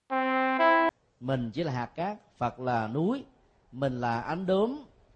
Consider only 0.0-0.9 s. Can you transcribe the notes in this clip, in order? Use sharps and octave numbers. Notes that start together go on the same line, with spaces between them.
C4
E4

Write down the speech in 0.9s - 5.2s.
Mình chỉ là hạt cát phật là núi. Mình là ánh đốm